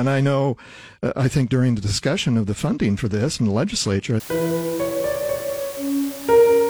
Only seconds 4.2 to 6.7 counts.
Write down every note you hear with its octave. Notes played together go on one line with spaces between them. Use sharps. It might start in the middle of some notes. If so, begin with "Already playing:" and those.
E3 B4
C#5
D5
C#5
C#4
A#4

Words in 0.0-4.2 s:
And I know, uh, I think during the discussion of the funding for this in the legislature, I